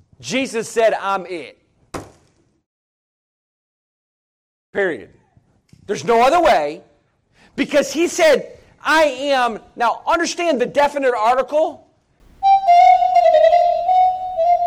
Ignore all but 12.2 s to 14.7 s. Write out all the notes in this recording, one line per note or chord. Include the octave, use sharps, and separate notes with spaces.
G5
F5
F#5
F5
E5
D#5
E5
F5
F#5
E5
F5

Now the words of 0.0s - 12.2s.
Jesus said, I'm it. Period. There's no other way. Because he said, I am. Now, understand the definite article